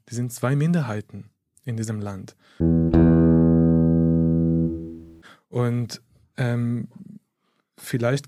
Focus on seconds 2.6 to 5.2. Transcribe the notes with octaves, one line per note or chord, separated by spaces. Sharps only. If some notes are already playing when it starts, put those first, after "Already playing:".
Already playing: E2
E2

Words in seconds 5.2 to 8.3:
Und ähm, vielleicht